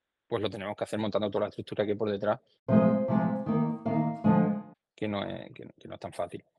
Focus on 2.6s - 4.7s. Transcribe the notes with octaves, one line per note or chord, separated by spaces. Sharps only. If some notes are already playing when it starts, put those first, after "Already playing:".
C3 F3 G#3 C5
C3 F3 G#3
D#3 A#3
D#3 A#3 F5
D3 F3 G#3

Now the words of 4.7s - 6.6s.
que no es, que, no es tan fácil.